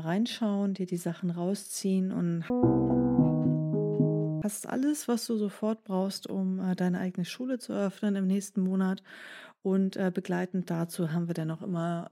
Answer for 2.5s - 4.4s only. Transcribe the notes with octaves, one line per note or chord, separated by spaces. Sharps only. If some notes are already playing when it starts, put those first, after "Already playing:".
Already playing: B3
C2
B3
D#3
D#3
G#3
D#3